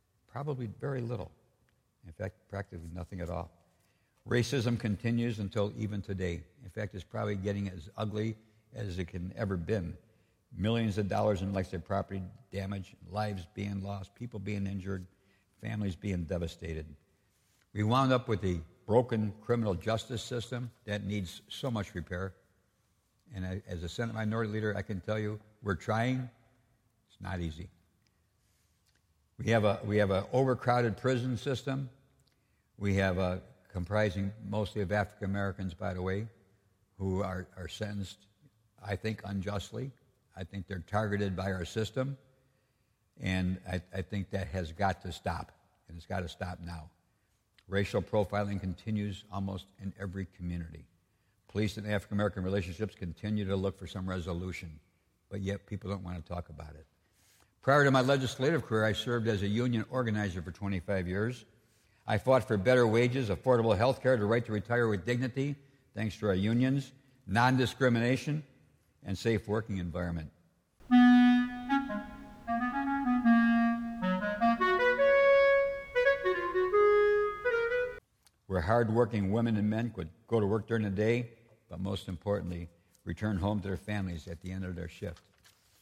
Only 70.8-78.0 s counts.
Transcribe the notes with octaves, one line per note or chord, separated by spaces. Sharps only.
B3
C#4
G#3
A#3
B3
C#4
C#4
B3
A#3
F#3
G#3
A#3
F#4
B4
C#5
B4
C#5
F#4
F4
F#4
G#4
B4
A#4
B4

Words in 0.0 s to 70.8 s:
probably very little. In fact, practically nothing at all. Racism continues until even today. In fact, it's probably getting as ugly as it can ever been millions of dollars in, say, property damage, lives being lost, people being injured, families being devastated. We wound up with a broken criminal justice system that needs so much repair. And as a Senate Minority Leader, I can tell you we're trying. It's not easy. We have a we have an overcrowded prison system. We have a comprising mostly of African Americans, by the way, who are, are sentenced, I think, unjustly. I think they're targeted by our system. And I, I think that has got to stop. And it's got to stop now. Racial profiling continues almost in every community. Police and African American relationships continue to look for some resolution, but yet people don't want to talk about it. Prior to my legislative career, I served as a union organizer for 25 years. I fought for better wages, affordable health care, the right to retire with dignity, thanks to our unions, non discrimination, and safe working environment